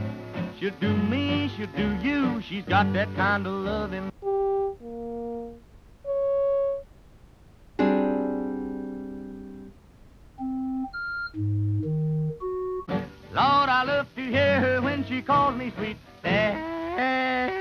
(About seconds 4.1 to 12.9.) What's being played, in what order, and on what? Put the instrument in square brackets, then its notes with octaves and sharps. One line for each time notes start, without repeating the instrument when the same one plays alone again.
[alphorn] G4
A#3
C#5
[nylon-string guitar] G3 C4 D4 F#4 G#4
[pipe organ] C4
F6
G#2
D#3
F#4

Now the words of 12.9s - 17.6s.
Lord, I love hear her when she calls me sweet daddy.